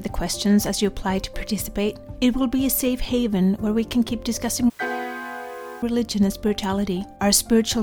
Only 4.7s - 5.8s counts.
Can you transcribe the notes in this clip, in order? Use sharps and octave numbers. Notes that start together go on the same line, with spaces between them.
B3 F4 G#4 F#5 G6 B6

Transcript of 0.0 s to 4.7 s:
the questions as you apply to participate. It will be a safe haven where we can keep discussing